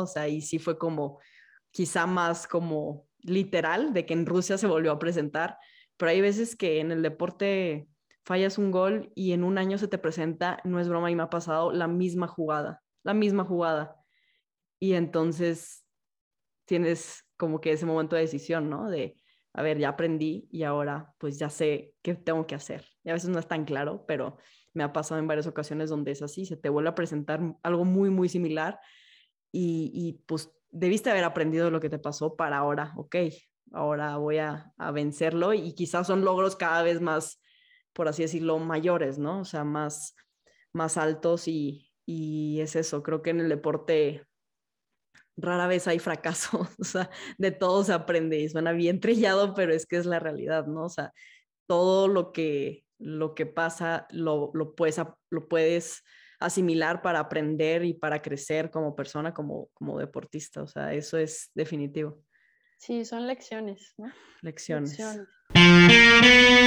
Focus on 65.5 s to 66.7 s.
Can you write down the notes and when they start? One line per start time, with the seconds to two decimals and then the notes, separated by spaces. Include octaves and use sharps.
65.56 F3
65.89 A#3
66.22 B3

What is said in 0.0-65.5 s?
O sea, y sí fue como quizá más como literal de que en Rusia se volvió a presentar, pero hay veces que en el deporte fallas un gol y en un año se te presenta, no es broma y me ha pasado la misma jugada, la misma jugada. Y entonces tienes como que ese momento de decisión, ¿no? De, a ver, ya aprendí y ahora pues ya sé qué tengo que hacer. Y a veces no es tan claro, pero me ha pasado en varias ocasiones donde es así, se te vuelve a presentar algo muy, muy similar y, y pues debiste haber aprendido lo que te pasó para ahora, ok, ahora voy a, vencerlo y quizás son logros cada vez más, por así decirlo, mayores, ¿no? O sea, más, más altos y, y es eso, creo que en el deporte rara vez hay fracaso, o sea, de todo se aprende y suena bien trillado, pero es que es la realidad, ¿no? O sea, todo lo que, lo que pasa lo, lo, puedes, lo puedes asimilar para aprender y para crecer como persona, como, como deportista. O sea, eso es definitivo. Sí, son lecciones, ¿no? Lecciones.